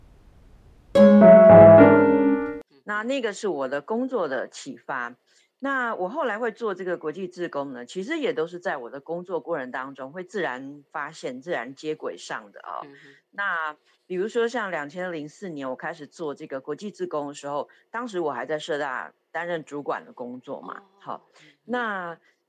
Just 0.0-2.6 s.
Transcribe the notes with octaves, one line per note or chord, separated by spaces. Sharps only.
G#3 C#5
F#3 E5
G#2 E3
C#4 D4 A#4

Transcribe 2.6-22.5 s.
那那个是我的工作的启发。那我后来会做这个国际志工呢，其实也都是在我的工作过程当中会自然发现、自然接轨上的啊。那比如说像两千零四年我开始做这个国际志工的时候，当时我还在社大担任主管的工作嘛。好，那